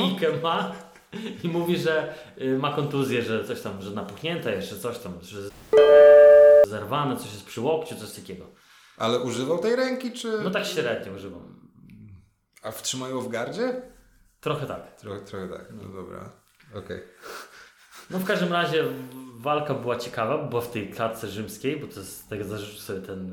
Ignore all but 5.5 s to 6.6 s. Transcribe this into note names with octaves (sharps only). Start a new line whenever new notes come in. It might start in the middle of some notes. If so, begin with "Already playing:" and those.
A4 D5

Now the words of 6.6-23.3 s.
zerwane, coś jest przy łokciu, coś takiego. Ale używał tej ręki, czy... No tak średnio używam. A wtrzymał ją w gardzie? Trochę tak. Trochę, trochę tak, no dobra. Okej. No w każdym razie walka była ciekawa, bo w tej klatce rzymskiej, bo to jest, tego zarzucił sobie ten